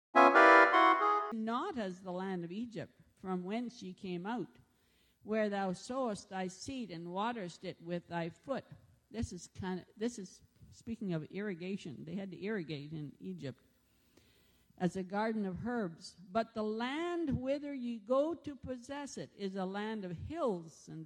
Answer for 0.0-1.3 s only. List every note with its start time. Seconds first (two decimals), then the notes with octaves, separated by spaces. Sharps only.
0.16 B3 C#4 F4 E5 G#5
0.34 E4 G4 A#4 B4 D5 F5
0.73 E4 F#4 F#5 C6
1.00 G#4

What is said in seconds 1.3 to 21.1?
not as the land of Egypt, from whence ye came out, where thou sowest thy seed and waterest it with thy foot. This is kind of this is speaking of irrigation. They had to irrigate in Egypt as a garden of herbs. But the land whither ye go to possess it is a land of hills and